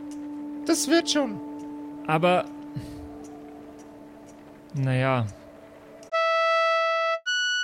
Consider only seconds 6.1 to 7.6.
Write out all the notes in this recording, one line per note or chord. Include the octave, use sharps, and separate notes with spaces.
E5
F#6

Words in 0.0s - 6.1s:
Das wird schon. Aber. Naja,